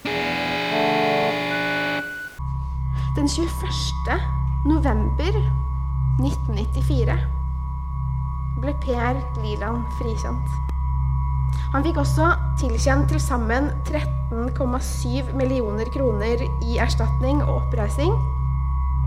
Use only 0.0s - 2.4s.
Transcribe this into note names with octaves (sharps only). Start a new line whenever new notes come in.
E2 D4 G#4
D3 A3
F#6